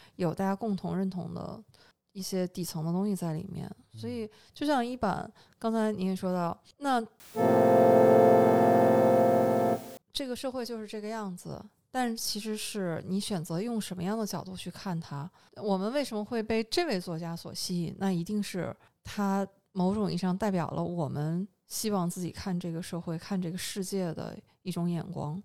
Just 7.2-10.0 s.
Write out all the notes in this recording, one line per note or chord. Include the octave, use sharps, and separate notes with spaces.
A2 C3 F3 A#3 A4